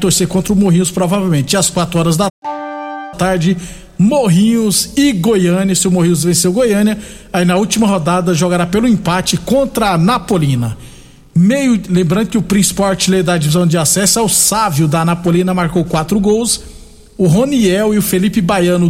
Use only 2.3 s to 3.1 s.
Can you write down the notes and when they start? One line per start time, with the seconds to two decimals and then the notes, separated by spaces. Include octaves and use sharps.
2.44 D4 G5 A5